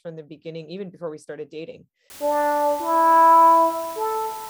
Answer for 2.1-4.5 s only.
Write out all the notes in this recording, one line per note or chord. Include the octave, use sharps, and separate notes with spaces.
D4
E4
A4